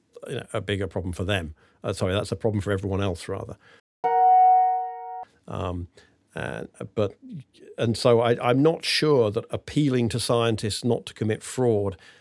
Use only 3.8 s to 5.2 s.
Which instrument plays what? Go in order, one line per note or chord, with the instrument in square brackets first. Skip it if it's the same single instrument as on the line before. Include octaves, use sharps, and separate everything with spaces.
[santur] A#4 F#5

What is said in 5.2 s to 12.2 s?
Um, uh, but and so I, am not sure that appealing to scientists not to commit fraud